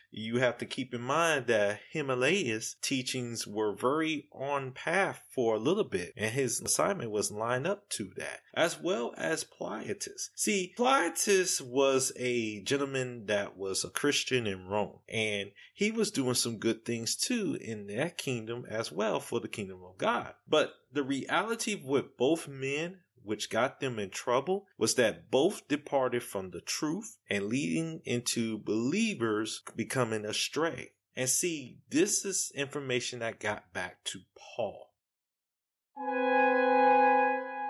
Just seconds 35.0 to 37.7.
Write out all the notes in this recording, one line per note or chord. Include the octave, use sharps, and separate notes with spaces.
C4 B4 C5 G#5